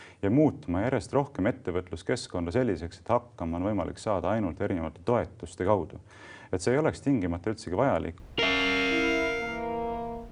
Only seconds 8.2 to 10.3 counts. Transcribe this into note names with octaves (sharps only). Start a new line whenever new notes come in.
A#4 E5 F5
E4
E3 A#3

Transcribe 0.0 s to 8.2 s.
ja muutma järjest rohkem ettevõtluskeskkonda selliseks, et hakkama on võimalik saada ainult erinevate toetuste kaudu. Et see ei oleks tingimata üldsegi vajalik,